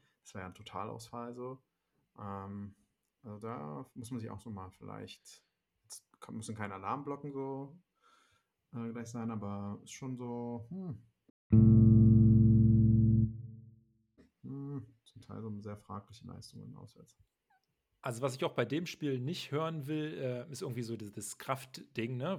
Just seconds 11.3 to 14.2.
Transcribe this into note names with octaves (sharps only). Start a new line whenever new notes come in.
C2 A2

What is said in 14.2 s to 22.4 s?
hm, zum Teil so sehr fragliche Leistungen auswärts. Also, was ich auch bei dem Spiel nicht hören will, äh, ist irgendwie so das, das Kraftding, ne?